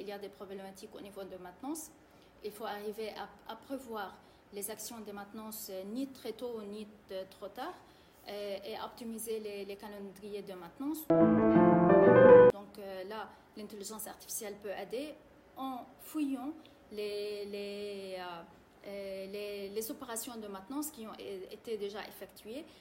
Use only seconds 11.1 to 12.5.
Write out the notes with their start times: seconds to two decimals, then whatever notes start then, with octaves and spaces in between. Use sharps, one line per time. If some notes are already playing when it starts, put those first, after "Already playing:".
Already playing: E3 E4
11.20 A2
11.38 A3
11.55 F3
11.72 F3
11.89 G3 D5
12.02 B2 D5
12.16 C5
12.24 B2 B4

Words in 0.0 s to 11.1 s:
Il y a des problématiques au niveau de maintenance. Il faut arriver à, prévoir les actions de maintenance ni très tôt ni trop tard et optimiser les, calendriers de maintenance.